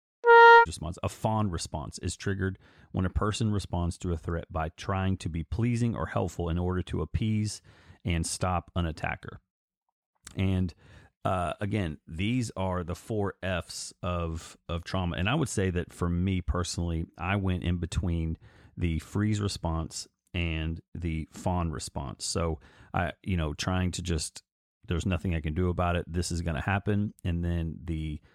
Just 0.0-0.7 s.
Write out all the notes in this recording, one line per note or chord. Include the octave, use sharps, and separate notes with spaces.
A#4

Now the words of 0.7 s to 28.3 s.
response. A fawn response is triggered when a person responds to a threat by trying to be pleasing or helpful in order to appease and stop an attacker. And uh, again, these are the four F's of of trauma. And I would say that for me personally, I went in between the freeze response and the fawn response. So I, you know, trying to just there's nothing I can do about it. This is going to happen. And then the